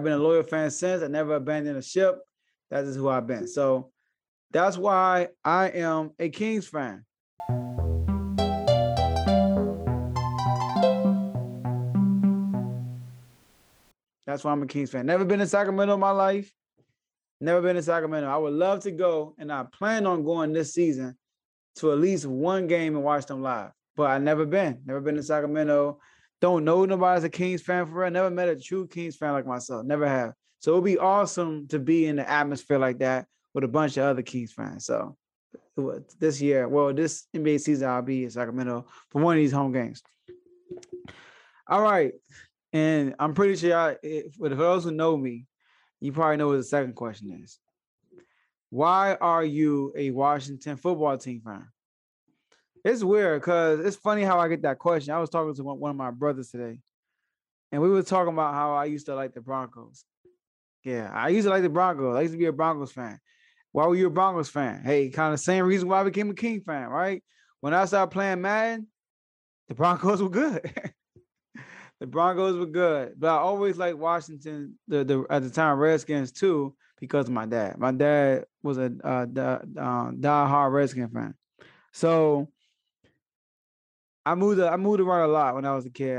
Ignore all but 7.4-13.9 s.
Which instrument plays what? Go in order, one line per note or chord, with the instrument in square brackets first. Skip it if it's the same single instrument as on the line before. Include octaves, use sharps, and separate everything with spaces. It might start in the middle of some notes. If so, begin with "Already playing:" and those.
Already playing: [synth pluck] F5 A5
B2
E2
G3
E2 E5 G5
B2 D5 F5
E2 E5 G5
G5
G3 D5 F5
E2
B2
B2 A5 C6
G5 B5
B2
B5
A5 C6
G5
G3 F5
C5 E5
G3
B2
B2
G3
G3
B2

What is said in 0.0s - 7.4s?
I've been a loyal fan since. I never abandoned a ship. That is who I've been. So that's why I am a Kings fan.